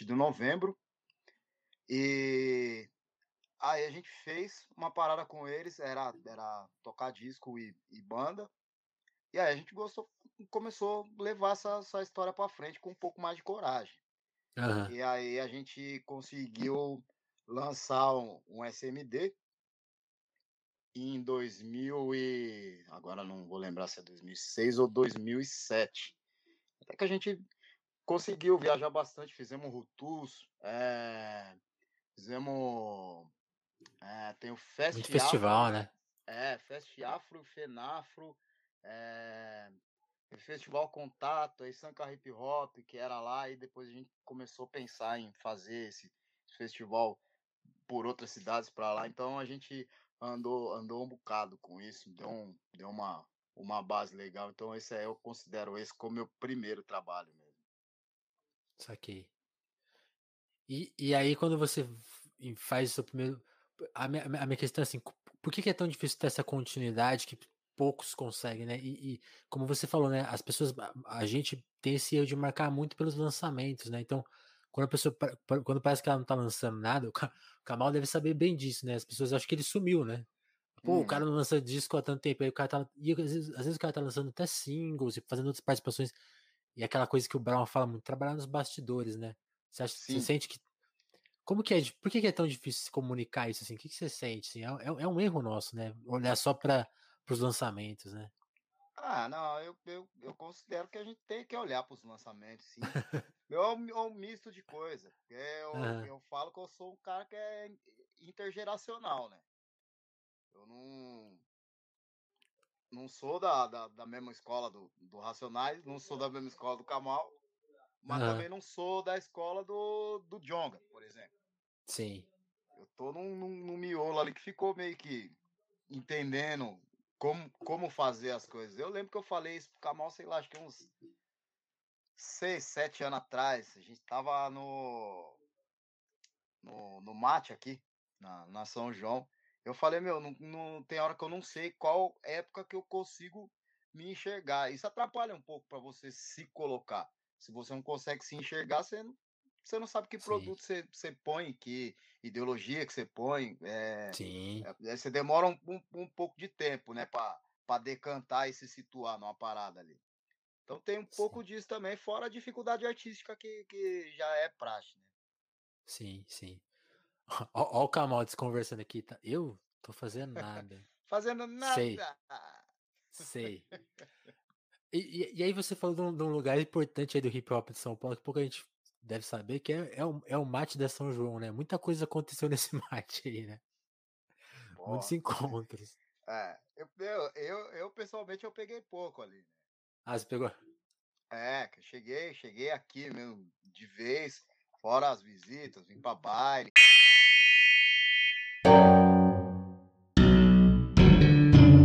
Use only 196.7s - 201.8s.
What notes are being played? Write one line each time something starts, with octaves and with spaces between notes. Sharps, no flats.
A6 B6 C#7 D#7 F7 G7
F#2 B3 C#5 D5 G5
B1
G1 D2 F3 F#3
D3
F2 C#3 D4